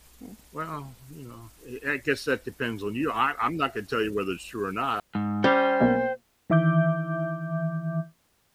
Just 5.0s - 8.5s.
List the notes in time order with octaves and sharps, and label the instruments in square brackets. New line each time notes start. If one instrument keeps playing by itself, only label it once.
[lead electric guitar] G#2
[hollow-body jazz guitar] G3 C#4 [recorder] C5 [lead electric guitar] G5
[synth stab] B1 B2 A#3
[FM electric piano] D#3 E3 E5 D6 G6